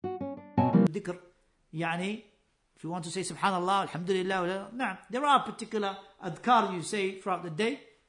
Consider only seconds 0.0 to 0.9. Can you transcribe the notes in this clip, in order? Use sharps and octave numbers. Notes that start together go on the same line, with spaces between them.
F#4
C#4
D4
B2 C4 F#4 C#5 G#5 A5
C#3 E3 F3 G3 A#3 C4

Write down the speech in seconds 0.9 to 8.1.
dhikr يعني if you want to say subhanallah alhamdulillah نعم there are particular adhkar you say throughout the day